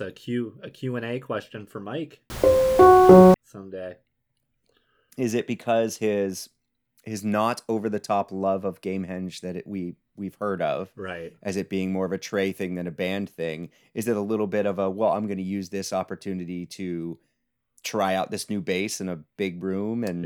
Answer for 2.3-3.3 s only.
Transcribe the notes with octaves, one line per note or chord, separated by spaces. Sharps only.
C5
F#4
F#3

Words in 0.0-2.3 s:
a Q a Q and A question for Mike